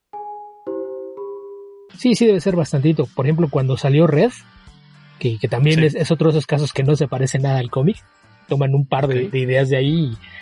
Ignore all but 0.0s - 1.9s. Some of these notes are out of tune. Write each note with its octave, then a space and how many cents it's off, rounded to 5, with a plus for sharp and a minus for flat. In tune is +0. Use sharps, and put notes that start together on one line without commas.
G#4 +0 G#5 +0
E4 +0 G4 -20 C5 +0
G4 +40 B5 +0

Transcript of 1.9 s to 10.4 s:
Sí, sí, debe ser bastantito. Por ejemplo, cuando salió Red, que, también es, otro de esos casos que no se parece nada al cómic, toman un par de, ideas de ahí